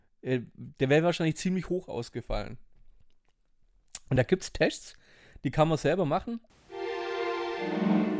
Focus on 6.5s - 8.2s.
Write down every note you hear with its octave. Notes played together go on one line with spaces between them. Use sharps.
F4 G4 A#4 A5 C6
F3 G3 A3 D4 D#4 F#4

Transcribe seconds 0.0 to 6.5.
äh, der wäre wahrscheinlich ziemlich hoch ausgefallen. Und da gibt es Tests, die kann man selber machen.